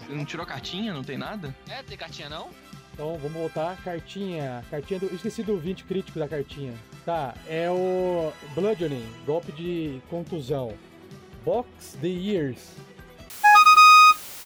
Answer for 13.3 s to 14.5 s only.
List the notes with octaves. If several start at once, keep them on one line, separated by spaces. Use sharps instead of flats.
G#5
D#6
D#6
D#6